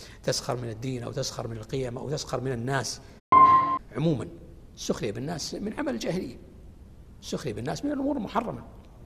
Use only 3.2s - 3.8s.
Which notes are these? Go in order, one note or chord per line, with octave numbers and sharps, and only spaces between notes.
C6